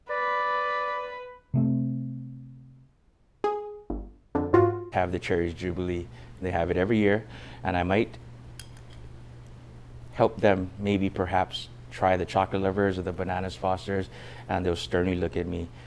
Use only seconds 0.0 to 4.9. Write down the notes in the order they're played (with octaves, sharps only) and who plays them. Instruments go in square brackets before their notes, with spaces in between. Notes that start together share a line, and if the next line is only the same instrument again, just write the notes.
[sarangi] B4 [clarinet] D5
[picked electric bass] C3 A3 C4
[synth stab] G#4
G1
F2 D3
G#2 F4 F#4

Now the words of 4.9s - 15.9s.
have the Cherries Jubilee. They have it every year, and I might help them maybe perhaps try the chocolate lovers or the bananas fosters, and they'll sternly look at me